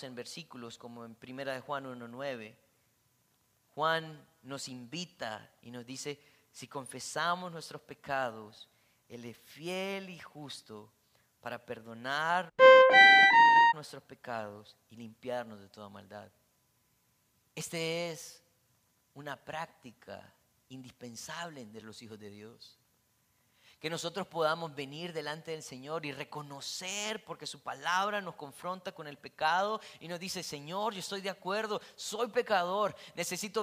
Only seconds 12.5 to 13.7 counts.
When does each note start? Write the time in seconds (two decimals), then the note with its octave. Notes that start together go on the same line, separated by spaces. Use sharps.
12.60 C5
12.92 G5 B6
13.33 A#5